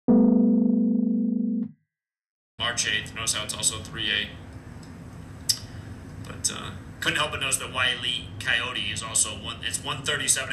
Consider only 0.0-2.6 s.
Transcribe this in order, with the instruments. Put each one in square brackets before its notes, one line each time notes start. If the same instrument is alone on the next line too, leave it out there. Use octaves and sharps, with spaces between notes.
[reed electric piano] G3 A3 B3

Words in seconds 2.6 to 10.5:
March 8th. Notice how it's also 3 8. But uh, couldn't help but notice that Wiley Coyote is also one. It's 137